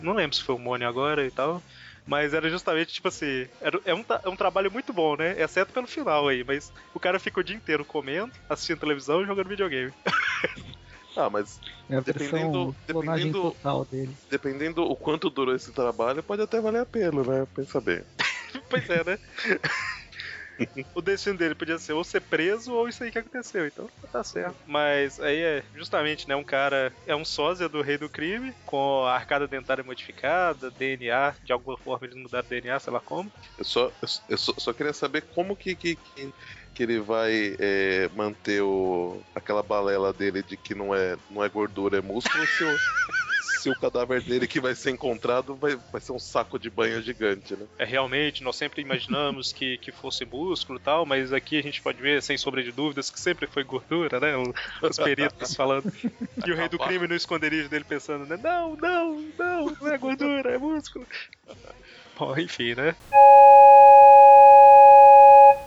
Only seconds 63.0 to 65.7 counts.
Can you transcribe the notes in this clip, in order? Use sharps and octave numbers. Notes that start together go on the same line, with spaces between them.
C#5 G#5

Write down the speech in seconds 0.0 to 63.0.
Não lembro se foi o Mônio agora e tal. Mas era justamente, tipo assim, era, é, um, é um trabalho muito bom, né? Exceto pelo final aí, mas o cara fica o dia inteiro comendo, assistindo televisão e jogando videogame. Ah, mas é dependendo, dependendo, total dele. dependendo o quanto durou esse trabalho, pode até valer a pena, né? Pensa bem. pois é, né? o destino dele podia ser ou ser preso ou isso aí que aconteceu. Então tá certo. Mas aí é justamente, né? Um cara é um sósia do rei do crime, com a arcada dentária modificada, DNA, de alguma forma eles mudaram DNA, sei lá como. Eu só, eu, só, só, queria saber como que, que, que que ele vai é, manter o, aquela balela dele de que não é, não é gordura, é músculo, se o, se o cadáver dele que vai ser encontrado vai, vai ser um saco de banho gigante, né? É realmente, nós sempre imaginamos que, que fosse músculo e tal, mas aqui a gente pode ver, sem sombra de dúvidas, que sempre foi gordura, né? Os peritos falando. E o rei do crime no esconderijo dele pensando, né? Não, não, não, não é gordura, é músculo. Bom, enfim, né?